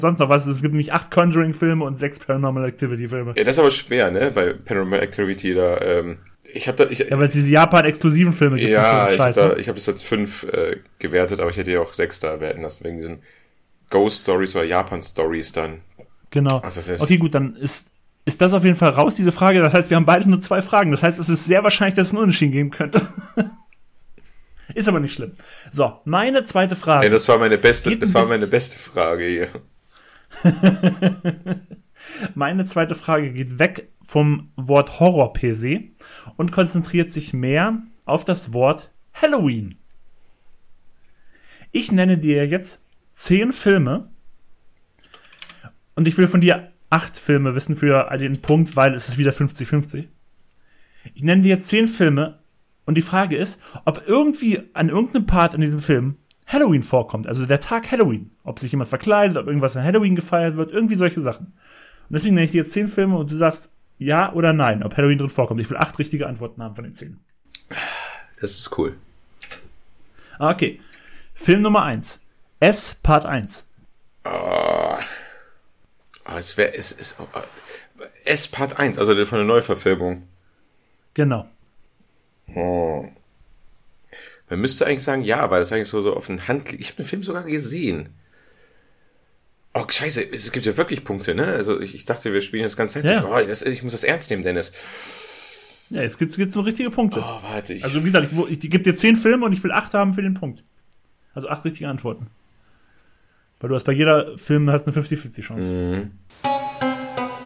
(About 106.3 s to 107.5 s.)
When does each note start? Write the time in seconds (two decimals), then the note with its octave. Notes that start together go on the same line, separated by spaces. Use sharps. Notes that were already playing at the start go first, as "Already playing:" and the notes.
106.44 C#4
106.81 C4
107.17 B3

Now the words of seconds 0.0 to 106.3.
sonst noch was. Es gibt nämlich acht Conjuring-Filme und sechs Paranormal Activity-Filme. Ja, das ist aber schwer, ne? Bei Paranormal Activity da. Ähm, ich habe da. Ich, ja, weil es diese Japan-exklusiven Filme gibt. Ja, ich habe da, hab das als fünf äh, gewertet, aber ich hätte ja auch sechs da werten lassen, wegen diesen Ghost Stories oder Japan Stories dann. Genau. Okay, gut, dann ist ist das auf jeden Fall raus, diese Frage. Das heißt, wir haben beide nur zwei Fragen. Das heißt, es ist sehr wahrscheinlich, dass es einen Unentschieden geben könnte. ist aber nicht schlimm. So, meine zweite Frage. Ey, das war meine beste, das war meine beste Frage hier. meine zweite Frage geht weg vom Wort Horror per se und konzentriert sich mehr auf das Wort Halloween. Ich nenne dir jetzt zehn Filme und ich will von dir acht Filme wissen für den Punkt, weil es ist wieder 50-50. Ich nenne dir jetzt zehn Filme und die Frage ist, ob irgendwie an irgendeinem Part in diesem Film Halloween vorkommt, also der Tag Halloween. Ob sich jemand verkleidet, ob irgendwas an Halloween gefeiert wird, irgendwie solche Sachen. Und deswegen nenne ich dir jetzt zehn Filme und du sagst ja oder nein, ob Halloween drin vorkommt. Ich will acht richtige Antworten haben von den zehn. Das ist cool. Ah, okay. Film Nummer eins. S Part 1. Oh. Oh, es wäre es ist S Part 1, also von der Neuverfilmung. Genau. Oh. Man müsste eigentlich sagen, ja, weil das eigentlich so, so auf den Hand liegt. Ich habe den Film sogar gesehen. Oh, scheiße, es gibt ja wirklich Punkte, ne? Also ich, ich dachte, wir spielen das ganz Zeit. Ja. Oh, das, ich muss das ernst nehmen, Dennis. Ja, jetzt gibt's, gibt's nur richtige Punkte. Oh, warte. Ich also wie gesagt, ich, ich, ich gebe dir zehn Filme und ich will acht haben für den Punkt. Also acht richtige Antworten. Weil du hast bei jeder Film hast eine 50-50 Chance. Mhm.